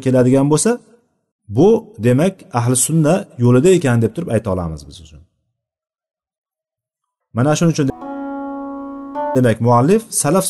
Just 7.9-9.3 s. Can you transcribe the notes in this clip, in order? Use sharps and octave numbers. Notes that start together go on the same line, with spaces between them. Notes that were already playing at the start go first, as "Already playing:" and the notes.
Already playing: B3 E4 F#4
C#4
D4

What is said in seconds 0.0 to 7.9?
keladigan bo'lsa bu demak ahli sunna yo'lida ekan deb turib ayta olamiz biz uchun. Mana shuning uchun